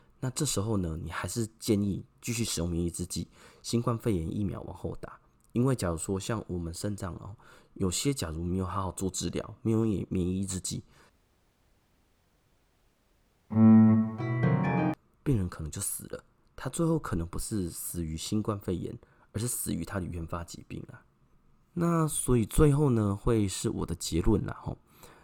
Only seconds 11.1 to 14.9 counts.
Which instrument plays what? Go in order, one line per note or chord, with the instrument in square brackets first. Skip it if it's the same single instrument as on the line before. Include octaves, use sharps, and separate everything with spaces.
[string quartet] A2
[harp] B2 E4 B6
D3 F3 F#3 A#3 C4 C5
F1 G#5 A6 D7
D#4 G5